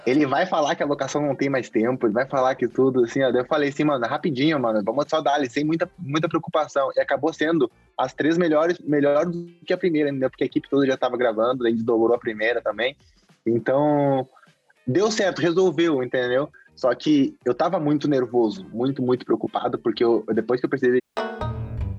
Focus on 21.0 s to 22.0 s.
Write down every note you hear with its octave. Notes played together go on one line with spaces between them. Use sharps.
A3 A#3 F#4
D#1 A2 D#4
D2 G2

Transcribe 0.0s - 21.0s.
Ele vai falar que a locação não tem mais tempo, ele vai falar que tudo, assim, ó. Daí eu falei assim, mano, rapidinho, mano, vamos só dar ali, sem muita, muita preocupação. E acabou sendo as três melhores, melhor do que a primeira, ainda, porque a equipe toda já tava gravando, a gente dobrou a primeira também. Então, deu certo, resolveu, entendeu? Só que eu tava muito nervoso, muito, muito preocupado, porque eu, depois que eu percebi